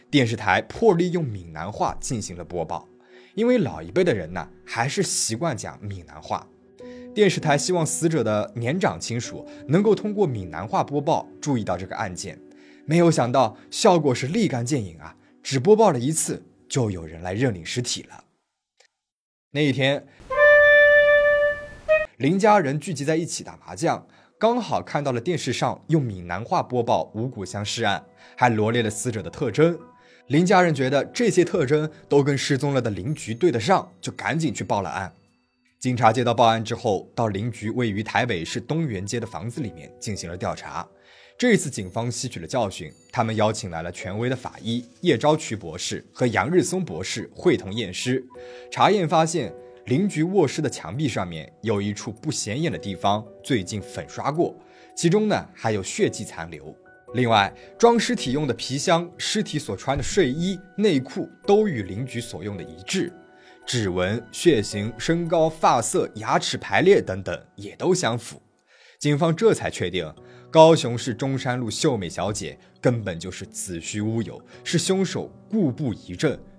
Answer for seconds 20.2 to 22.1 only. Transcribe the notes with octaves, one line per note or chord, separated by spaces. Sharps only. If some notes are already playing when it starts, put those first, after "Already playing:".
C5
D5
D#5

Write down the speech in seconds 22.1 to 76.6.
林家人聚集在一起打麻将，刚好看到了电视上用闽南话播报五谷乡尸案，还罗列了死者的特征。林家人觉得这些特征都跟失踪了的邻居对得上，就赶紧去报了案。警察接到报案之后，到邻居位于台北市东园街的房子里面进行了调查。这次警方吸取了教训，他们邀请来了权威的法医叶昭渠博士和杨日松博士会同验尸，查验发现。邻居卧室的墙壁上面有一处不显眼的地方，最近粉刷过，其中呢还有血迹残留。另外，装尸体用的皮箱、尸体所穿的睡衣、内裤都与邻居所用的一致，指纹、血型、身高、发色、牙齿排列等等也都相符。警方这才确定，高雄市中山路秀美小姐根本就是子虚乌有，是凶手故布疑阵，